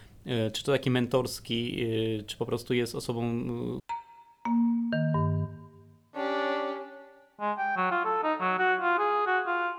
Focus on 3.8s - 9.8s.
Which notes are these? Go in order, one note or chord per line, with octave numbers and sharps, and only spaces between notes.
A#5
A#3
D#3
G2
C#4 D4 G4
G#3
G5
F#3
F4
A4
D#4
F#3
F#4
F4
G#4
F#4
F4